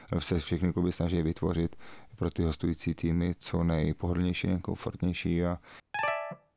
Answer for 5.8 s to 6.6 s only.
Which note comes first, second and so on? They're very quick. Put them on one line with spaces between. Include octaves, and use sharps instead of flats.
G#5 A5 D5 E5